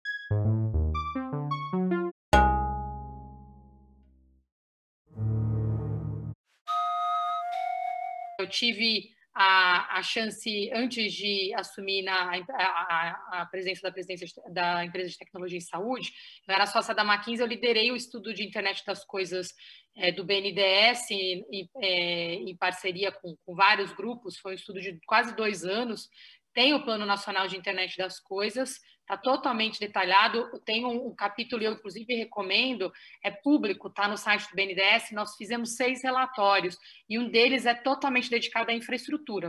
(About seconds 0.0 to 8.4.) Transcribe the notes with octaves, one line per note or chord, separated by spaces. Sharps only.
G#6
G#2
A2
D#2
D6
C4
D3
C#6
F#3
F4
C2 G#3
D2 A2 D#3
F5 D#6
F#5